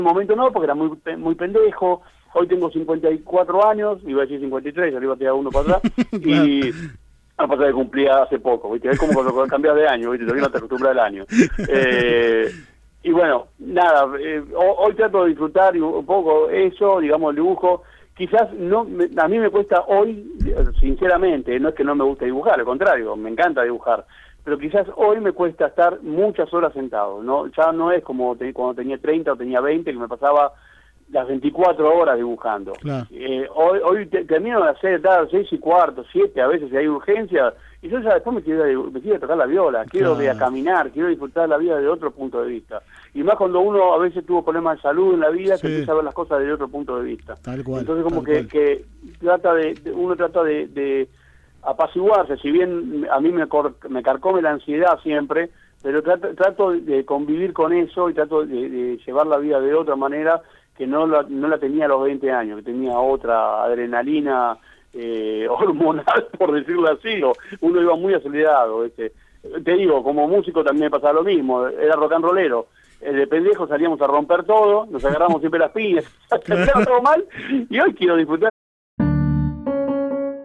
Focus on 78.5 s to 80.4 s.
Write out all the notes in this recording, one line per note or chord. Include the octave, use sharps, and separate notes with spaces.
D2 D3 F#3 A#3 D4
C#4
C#4
C#4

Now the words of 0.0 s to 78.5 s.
momento no, porque era muy muy pendejo. Hoy tengo 54 años, iba a decir 53, arriba te da uno para atrás. y, a pasar que cumplía hace poco, ¿viste? Es como cuando cambias de año, ¿viste? Todavía no te acostumbras al año. Eh, y bueno, nada, eh, ho- hoy trato de disfrutar un poco eso, digamos, el dibujo. Quizás no, a mí me cuesta hoy, sinceramente, no es que no me guste dibujar, al contrario, me encanta dibujar. Pero quizás hoy me cuesta estar muchas horas sentado, ¿no? Ya no es como cuando tenía 30 o tenía 20, que me pasaba las 24 horas dibujando. Claro. Eh, hoy hoy te- termino de hacer dar seis y cuarto, siete, a veces si hay urgencia, y yo ya después me quiero, a- me quiero tocar la viola, quiero Claro. ir a caminar, quiero disfrutar la vida de otro punto de vista. Y más cuando uno a veces tuvo problemas de salud en la vida, Sí. que empieza a ver las cosas desde otro punto de vista. Tal cual. Entonces como que, que trata de, de- uno trata de, de apaciguarse, si bien a mí me, cor- me carcome la ansiedad siempre, pero trato, trato de convivir con eso y trato de, de llevar la vida de otra manera que no la, no la tenía a los 20 años, que tenía otra adrenalina eh, hormonal, por decirlo así, o uno iba muy acelerado. ¿viste? Te digo, como músico también me pasaba lo mismo, era rock and rollero. Eh, de pendejo salíamos a romper todo, nos agarramos siempre las piñas, todo mal, y hoy quiero disfrutar